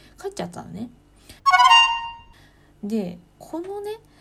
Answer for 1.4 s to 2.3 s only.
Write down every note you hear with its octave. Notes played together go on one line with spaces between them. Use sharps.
C#6
F#5
B5
C6
A#5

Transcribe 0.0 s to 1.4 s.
帰っちゃったのね。